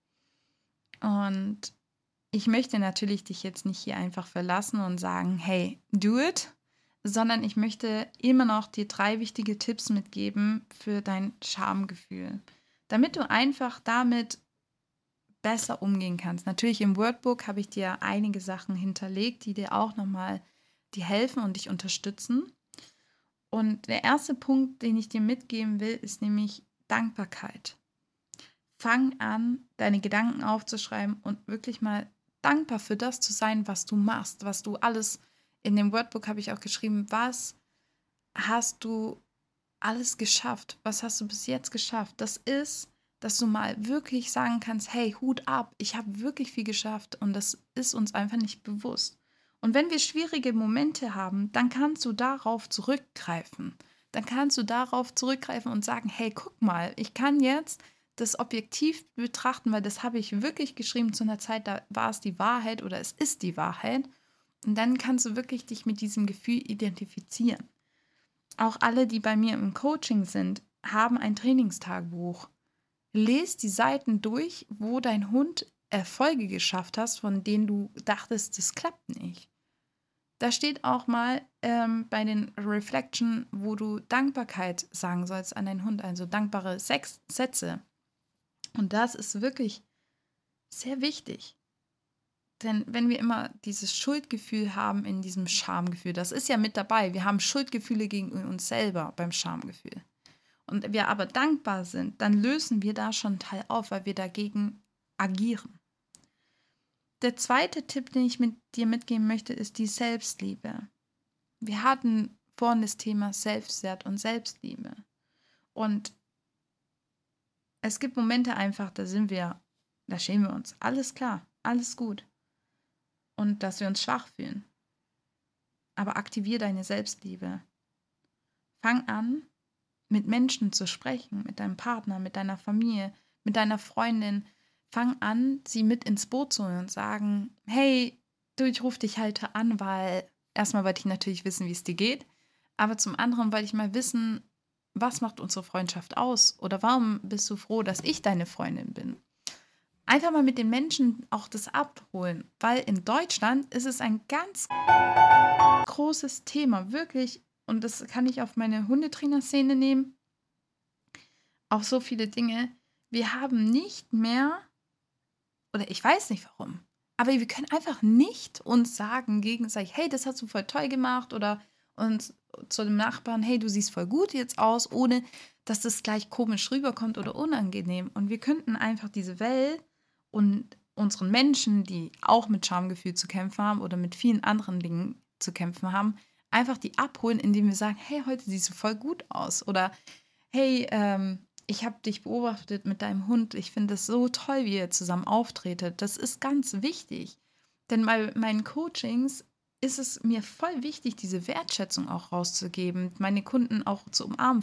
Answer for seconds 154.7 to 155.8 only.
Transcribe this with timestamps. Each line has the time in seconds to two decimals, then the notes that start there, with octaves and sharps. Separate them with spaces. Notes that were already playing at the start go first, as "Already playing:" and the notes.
Already playing: G#5 B5
154.87 F#5 A5
155.16 F#5 A5
155.30 F#5 A5
155.59 A5 C#6